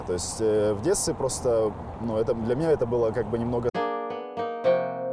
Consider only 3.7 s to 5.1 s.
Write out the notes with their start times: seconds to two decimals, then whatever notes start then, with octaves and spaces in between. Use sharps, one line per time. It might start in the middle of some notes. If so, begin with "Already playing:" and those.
3.75 A#3 D4 G#4
4.10 B3
4.37 A#3 D#4
4.64 C3 F3 F#4 G5